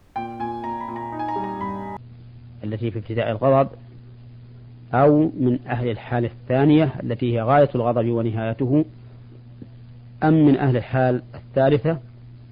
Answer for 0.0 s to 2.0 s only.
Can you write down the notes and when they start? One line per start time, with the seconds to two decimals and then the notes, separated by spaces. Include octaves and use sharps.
0.16 A#2 G5
0.39 A#2 G#5
0.64 A#2 A#5
0.80 B5
0.88 A#2
0.96 A#5
1.12 D#4
1.19 G#5
1.28 A#5
1.36 G3
1.44 A#5
1.59 G2 B5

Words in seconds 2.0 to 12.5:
التي في ابتداء الغضب أو من أهل الحال الثانية التي هي غاية الغضب ونهايته أم من أهل الحال الثالثة